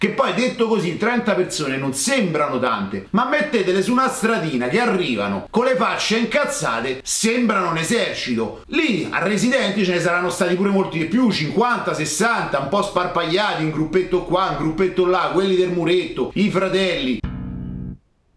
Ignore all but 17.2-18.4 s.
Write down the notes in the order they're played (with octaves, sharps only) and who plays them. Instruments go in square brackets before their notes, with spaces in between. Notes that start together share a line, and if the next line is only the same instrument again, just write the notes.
[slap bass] F#1 B1 F#2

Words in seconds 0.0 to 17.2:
Che poi detto così, 30 persone non sembrano tante, ma mettetele su una stradina che arrivano con le facce incazzate, sembrano un esercito. Lì a residenti ce ne saranno stati pure molti di più, 50, 60, un po' sparpagliati, un gruppetto qua, un gruppetto là, quelli del muretto, i fratelli.